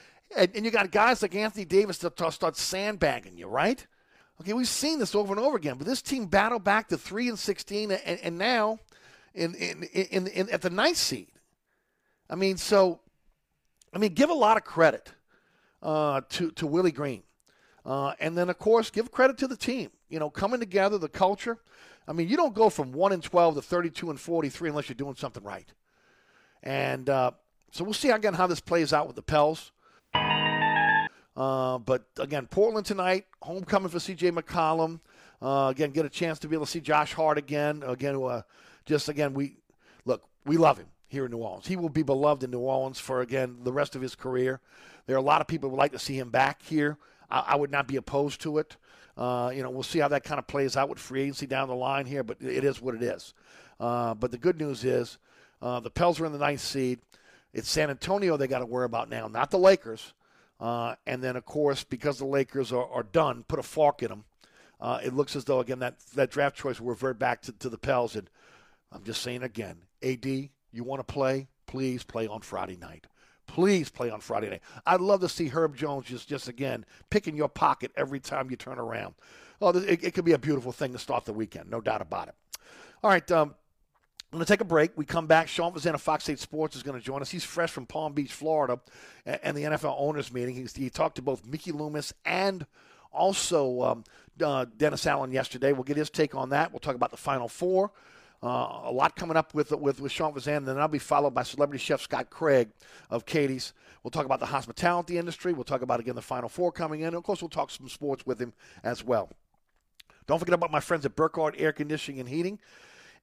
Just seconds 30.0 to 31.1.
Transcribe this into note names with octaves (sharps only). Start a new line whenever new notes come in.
D#3 G#3 B3 D#4 B5
A#5
A#5
A5
G#5
A5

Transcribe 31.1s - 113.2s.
Uh, but again, Portland tonight, homecoming for C.J. McCollum. Uh, again, get a chance to be able to see Josh Hart again. Again, uh, just again, we look, we love him here in New Orleans. He will be beloved in New Orleans for again the rest of his career. There are a lot of people who would like to see him back here. I, I would not be opposed to it. Uh, you know, we'll see how that kind of plays out with free agency down the line here, but it is what it is. Uh, but the good news is uh, the Pels are in the ninth seed. It's San Antonio they got to worry about now, not the Lakers. Uh, and then, of course, because the Lakers are, are done, put a fork in them. Uh, it looks as though, again, that, that draft choice will revert back to, to the Pels. And I'm just saying again, AD, you want to play? Please play on Friday night. Please play on Friday night. I'd love to see Herb Jones just, just again, picking your pocket every time you turn around. Oh, it, it could be a beautiful thing to start the weekend, no doubt about it. All right, um, I'm going to take a break. We come back. Sean Fazende, Fox 8 Sports, is going to join us. He's fresh from Palm Beach, Florida, and the NFL owners meeting. He's, he talked to both Mickey Loomis and also um, uh, Dennis Allen yesterday. We'll get his take on that. We'll talk about the Final Four. Uh, a lot coming up with with with Sean Fazan. Then I'll be followed by celebrity chef Scott Craig of Katie's. We'll talk about the hospitality industry. We'll talk about again the Final Four coming in. And of course, we'll talk some sports with him as well. Don't forget about my friends at Burkhardt Air Conditioning and Heating.